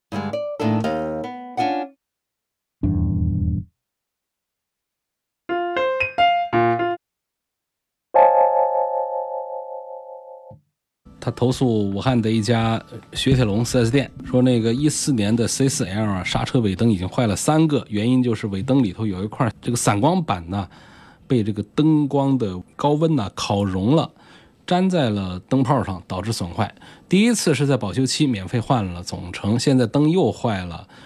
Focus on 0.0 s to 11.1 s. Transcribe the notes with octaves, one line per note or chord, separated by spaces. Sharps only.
G2 D3 G3 G#3
D5
E2 A2 D#3 A#3 D4 A4
D#2 G4 D#5 F5
B3
C#4 D4 F4 D5 F#5
D#1 E2 G2 D4
F4
C5
D#7
F5
A#2
F4
C5 C#5 D#5 F5 G#5 A5